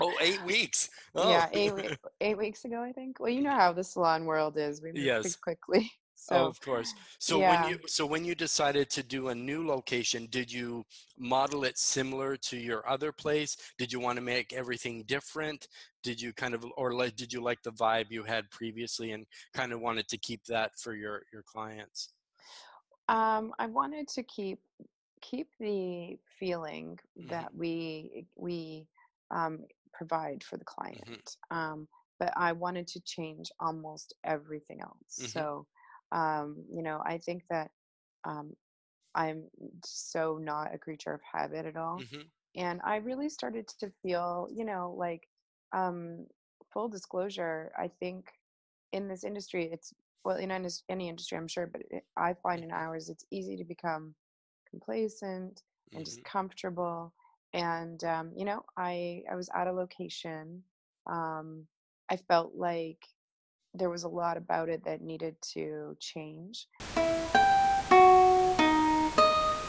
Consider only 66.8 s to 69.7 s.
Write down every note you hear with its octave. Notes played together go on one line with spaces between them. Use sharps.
E4
G5
F#4
D#4
D#5